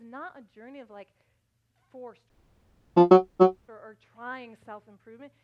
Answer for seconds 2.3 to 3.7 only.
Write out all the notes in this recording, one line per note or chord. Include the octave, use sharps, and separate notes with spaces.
F3
F#3
F#3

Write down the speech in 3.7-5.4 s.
or, or trying self improvement.